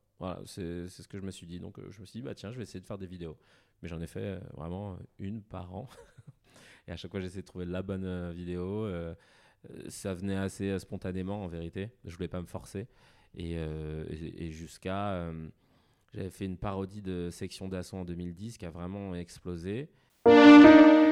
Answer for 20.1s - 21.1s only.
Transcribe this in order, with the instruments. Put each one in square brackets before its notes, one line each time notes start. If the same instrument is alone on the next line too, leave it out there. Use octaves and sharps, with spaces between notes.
[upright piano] A#3 [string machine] D4
[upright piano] D#4